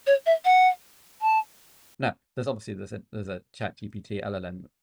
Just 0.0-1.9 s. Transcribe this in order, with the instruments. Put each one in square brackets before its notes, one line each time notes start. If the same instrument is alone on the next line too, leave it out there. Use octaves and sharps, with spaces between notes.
[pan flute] C#5
E5
F#5
A5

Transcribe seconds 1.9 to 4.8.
Now, there's obviously there's a there's a Chat GPT LLM